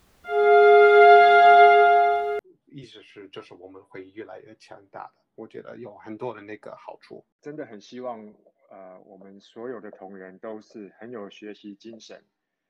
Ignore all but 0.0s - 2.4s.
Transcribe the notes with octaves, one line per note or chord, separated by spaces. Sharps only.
G#4 F5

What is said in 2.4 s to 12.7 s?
意思是就是我们会越来越强大的。我觉得有很多的那个好处，真的很希望。呃，我们所有的同仁都是很有学习精神，